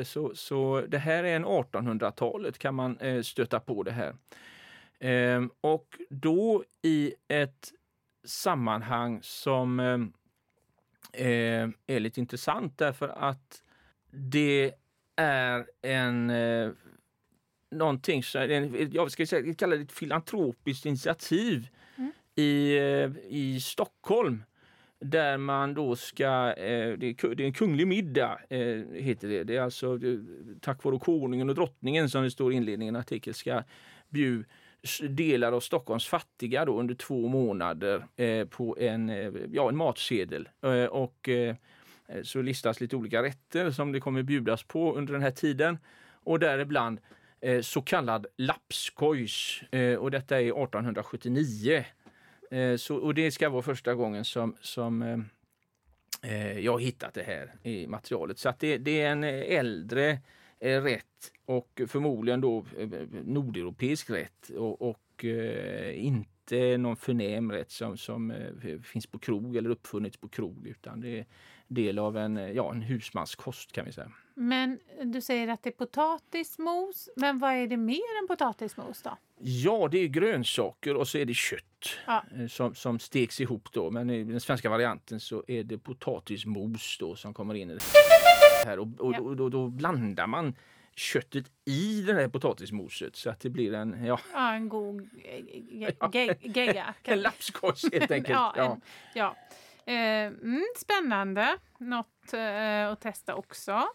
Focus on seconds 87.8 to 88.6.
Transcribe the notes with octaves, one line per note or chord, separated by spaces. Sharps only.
D5
E5
F5
D5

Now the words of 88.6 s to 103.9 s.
här och, och, ja. och då, då, blandar man köttet i det här potatismoset så att det blir en... Ja, ja en god gegga. en lapskojs helt enkelt. ja, en, ja. Eh, mm, spännande! Något eh, att testa också.